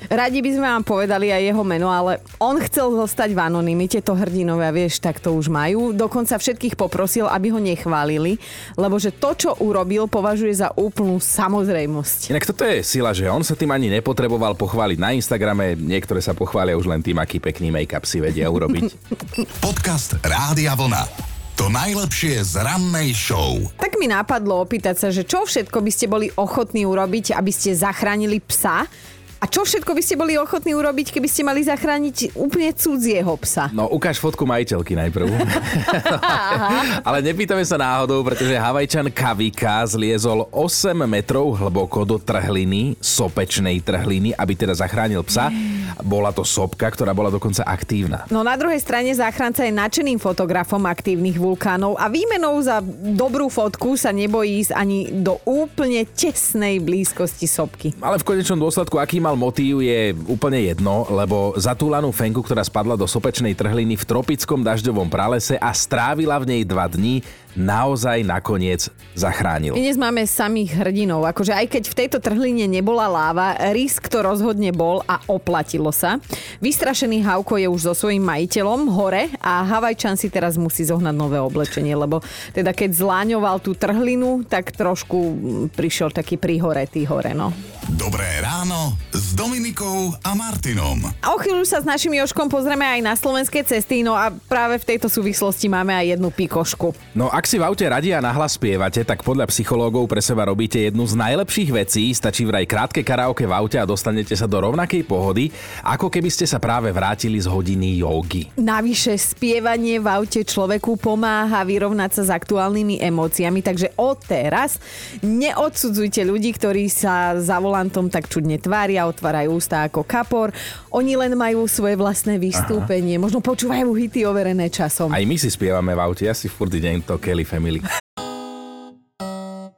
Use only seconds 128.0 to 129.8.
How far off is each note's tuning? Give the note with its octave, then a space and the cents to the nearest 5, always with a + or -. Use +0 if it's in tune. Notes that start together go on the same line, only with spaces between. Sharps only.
B3 +25 D#4 +0 G#4 -25
G3 -45 E5 -40